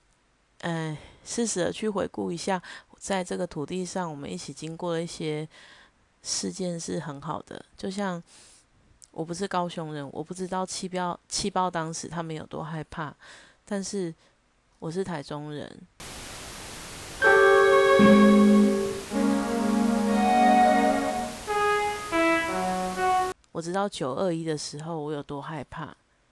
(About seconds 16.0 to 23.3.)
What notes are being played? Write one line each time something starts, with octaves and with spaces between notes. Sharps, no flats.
G4 A4 C#5 G6
G#3 C4
G#3 A#3 C#4
D#5 F#5
G#4
E4
F#3
F#4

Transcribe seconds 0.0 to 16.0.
哎，适时的去回顾一下，在这个土地上，我们一起经过了一些。事件是很好的，就像我不是高雄人，我不知道气标气爆当时他们有多害怕，但是我是台中人，